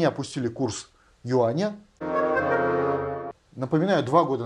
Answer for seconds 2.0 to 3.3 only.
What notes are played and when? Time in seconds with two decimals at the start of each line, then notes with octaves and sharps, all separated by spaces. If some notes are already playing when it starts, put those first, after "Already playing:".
Already playing: F2 D#3
2.14 C#5
2.34 F2 C#3 C5
2.50 A#4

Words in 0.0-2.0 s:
опустили курс юаня.